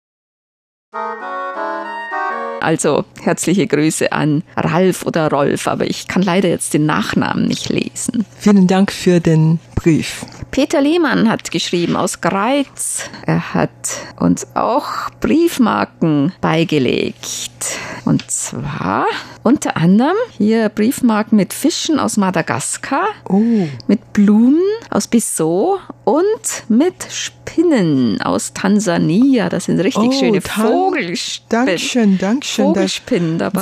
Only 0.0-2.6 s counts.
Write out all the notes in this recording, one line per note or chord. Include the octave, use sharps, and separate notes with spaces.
A3 G#4 A#4
C#4 F#4 B4
G#3 D4 E4
A#5
D#4 F#4 G4
A#3 C#5